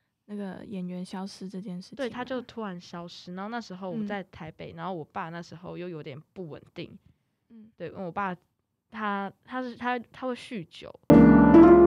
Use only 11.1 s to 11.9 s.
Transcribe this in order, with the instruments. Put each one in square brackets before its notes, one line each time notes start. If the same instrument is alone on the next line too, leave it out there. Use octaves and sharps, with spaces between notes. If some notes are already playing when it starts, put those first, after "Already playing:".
Already playing: [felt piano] C#2 C#3 E3 A#3 D4
E4
F4